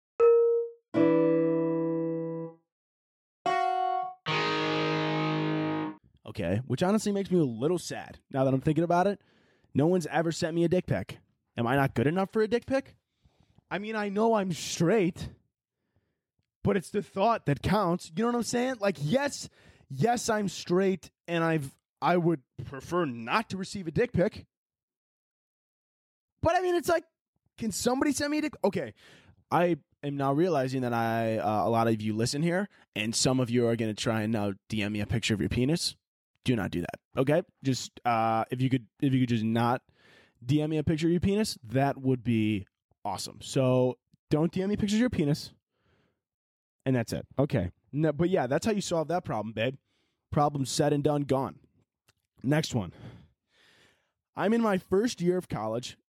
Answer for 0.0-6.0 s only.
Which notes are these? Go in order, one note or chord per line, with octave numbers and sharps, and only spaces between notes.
A#4
E3 D4 E4
F#4 F5
D#3 G#3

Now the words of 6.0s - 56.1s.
Okay, which honestly makes me a little sad now that I'm thinking about it. No one's ever sent me a dick pic. Am I not good enough for a dick pic? I mean, I know I'm straight, but it's the thought that counts. You know what I'm saying? Like, yes, yes, I'm straight, and I've I would prefer not to receive a dick pic. But I mean, it's like, can somebody send me dick? Okay, I am now realizing that I uh, a lot of you listen here, and some of you are going to try and now DM me a picture of your penis. Do not do that. Okay, just uh, if you could, if you could just not DM me a picture of your penis, that would be awesome. So don't DM me pictures of your penis, and that's it. Okay, no, but yeah, that's how you solve that problem, babe. Problem said and done, gone. Next one. I'm in my first year of college.